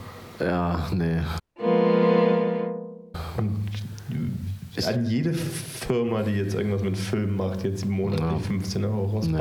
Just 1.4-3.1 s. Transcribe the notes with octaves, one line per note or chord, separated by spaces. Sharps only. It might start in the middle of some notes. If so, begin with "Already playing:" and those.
F3 G#3 A#3 B3 F4